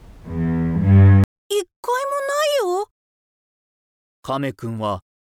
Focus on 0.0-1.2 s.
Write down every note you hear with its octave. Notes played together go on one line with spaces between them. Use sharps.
E2
G2